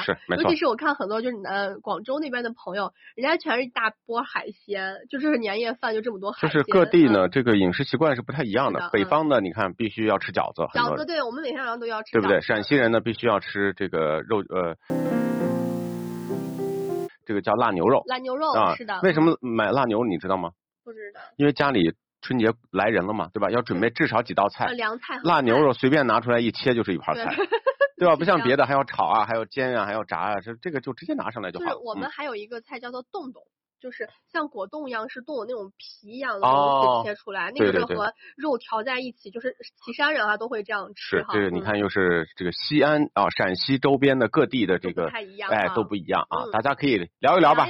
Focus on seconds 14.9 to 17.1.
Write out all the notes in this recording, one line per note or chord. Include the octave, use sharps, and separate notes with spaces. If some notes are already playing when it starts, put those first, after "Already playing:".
Already playing: C3 E3 G3 C4 D4
C4
A#3
A#2 F3 C4
C3 E3 G3 G4
G4
F4